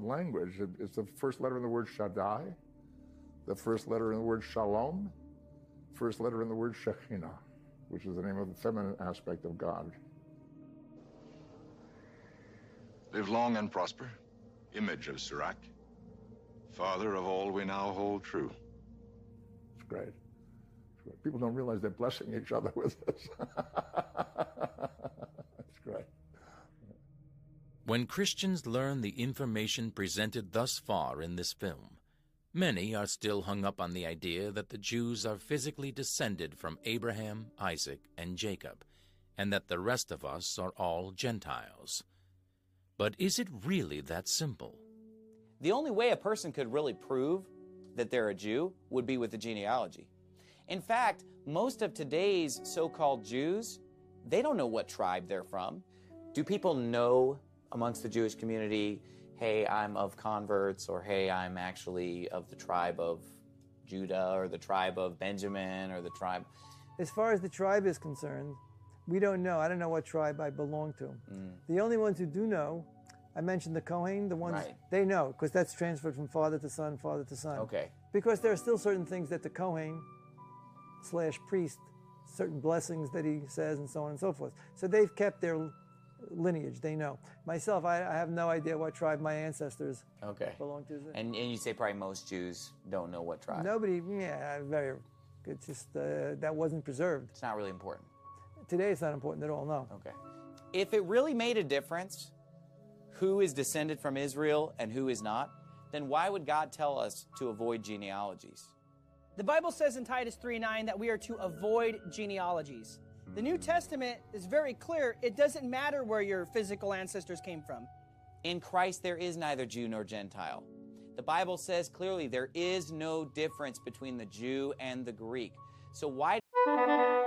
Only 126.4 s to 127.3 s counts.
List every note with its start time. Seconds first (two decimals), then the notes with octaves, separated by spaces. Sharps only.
126.55 B4
126.66 D4
126.77 B3
126.87 D4
126.98 B3